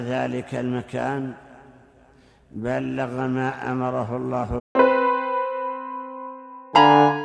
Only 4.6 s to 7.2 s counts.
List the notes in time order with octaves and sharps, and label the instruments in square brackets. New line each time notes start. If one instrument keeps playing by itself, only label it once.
[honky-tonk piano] C4 B4
[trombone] D3 [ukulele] F5 A#5 B5 [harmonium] G#5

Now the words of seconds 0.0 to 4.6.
ذلك المكان بلغ ما أمره الله